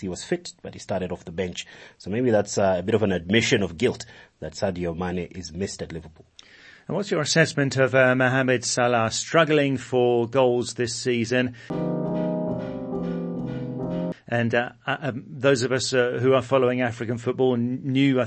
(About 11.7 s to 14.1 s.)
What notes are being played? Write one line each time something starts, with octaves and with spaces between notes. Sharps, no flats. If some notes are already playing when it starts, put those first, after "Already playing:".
Already playing: D3 F3 B3 D#4 G4
F3 G#3 B3 D#4
B2 G3 C4
F3 B3 D4 G4
C3 D#3 G#3 B3
F3 C4 D#4 G4